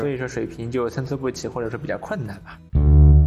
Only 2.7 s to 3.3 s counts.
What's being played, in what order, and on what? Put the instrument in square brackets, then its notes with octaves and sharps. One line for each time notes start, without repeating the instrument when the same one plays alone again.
[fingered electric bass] D2